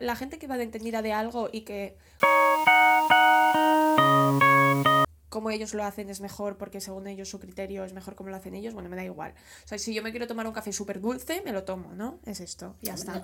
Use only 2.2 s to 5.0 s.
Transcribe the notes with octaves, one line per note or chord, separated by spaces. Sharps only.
D#4 C#5
D#4 F#5
D#4 F#5
D#4
C#3 D#5
C#3 C#5
C#3 D#5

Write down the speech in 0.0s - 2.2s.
La gente que va de entendida de algo y que